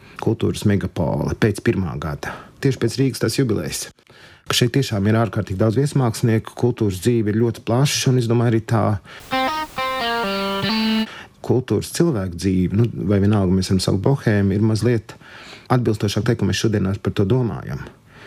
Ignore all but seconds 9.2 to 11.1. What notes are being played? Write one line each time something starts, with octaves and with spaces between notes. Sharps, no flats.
C4
D#4
C4
A#3
G3
G3
A3